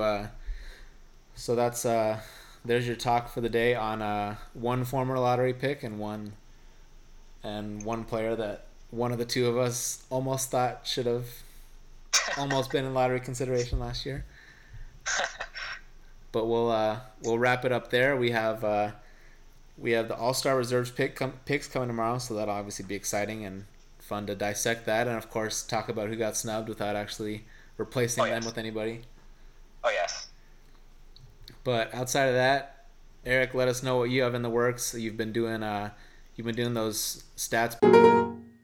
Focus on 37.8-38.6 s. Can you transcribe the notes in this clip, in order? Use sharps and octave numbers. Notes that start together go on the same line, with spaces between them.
A#2 F#3 A#3 G#4
A#4
A#4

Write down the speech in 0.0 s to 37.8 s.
uh so that's uh there's your talk for the day on uh one former lottery pick and one and one player that one of the two of us almost thought should have almost been in lottery consideration last year. But we'll uh we'll wrap it up there. We have uh we have the All-Star Reserves pick com- picks coming tomorrow, so that'll obviously be exciting and fun to dissect that and of course talk about who got snubbed without actually replacing Oh, them with anybody. oh yes, But outside of that, Eric, let us know what you have in the works. You've been doing uh, you've been doing those stats